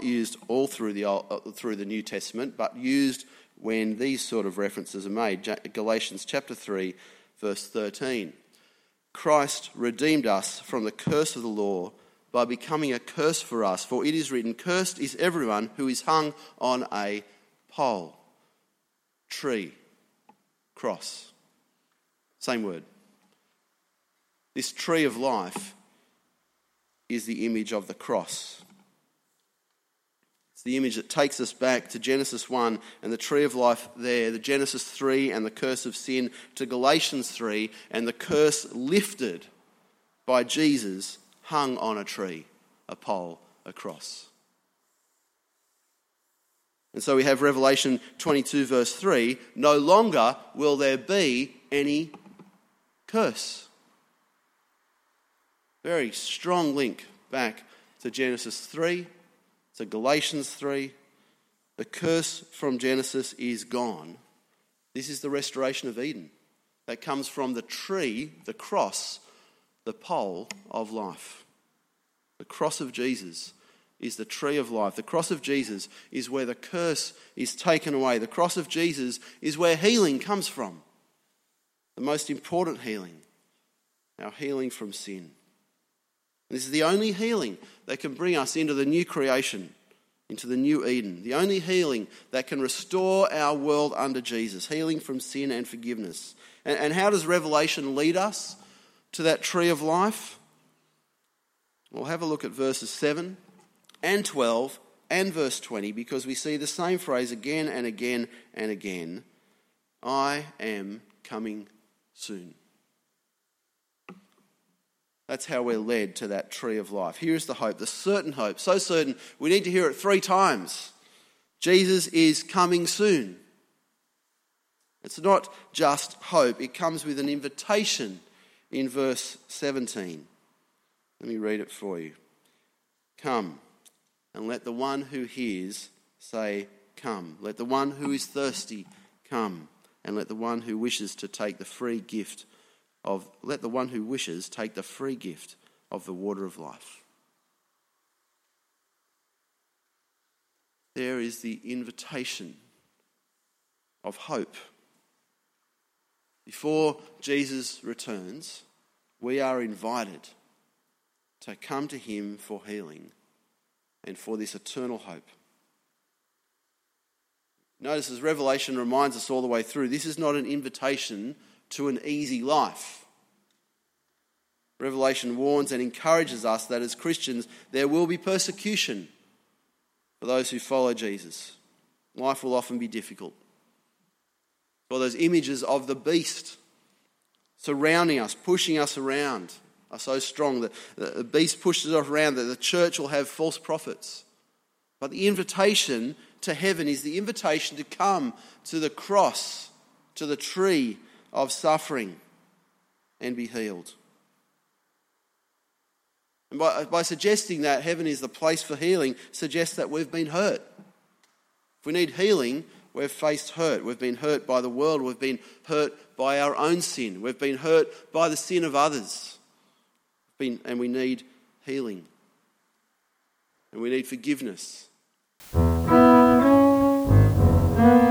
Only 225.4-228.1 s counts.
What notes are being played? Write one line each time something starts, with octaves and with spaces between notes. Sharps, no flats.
E2
B3 E4
C#4
G#1 D#3
F#1 E2
A#3 B3